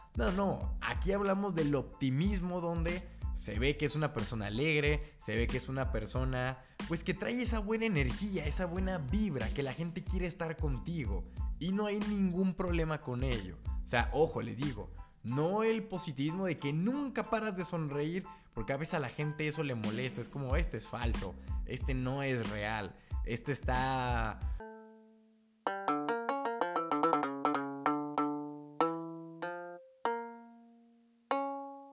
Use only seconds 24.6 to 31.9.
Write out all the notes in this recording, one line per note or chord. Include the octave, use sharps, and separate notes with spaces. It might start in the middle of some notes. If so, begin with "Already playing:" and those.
Already playing: A3
G3
D3
A#3
C#4
A#3
F3
E3
D3
E3
D3
C#3
D3
C#3
D3
D3
E3
F3
A#3
C#4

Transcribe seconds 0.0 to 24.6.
No, no, aquí hablamos del optimismo donde Se ve que es una persona alegre, se ve que es una persona pues que trae esa buena energía, esa buena vibra, que la gente quiere estar contigo y no hay ningún problema con ello. O sea, ojo, les digo, no el positivismo de que nunca paras de sonreír, porque a veces a la gente eso le molesta, es como este es falso, este no es real, este está